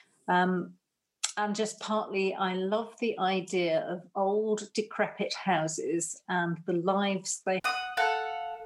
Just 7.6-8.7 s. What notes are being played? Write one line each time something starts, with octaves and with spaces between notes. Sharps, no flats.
F#5 D#6
A4 F5 F#5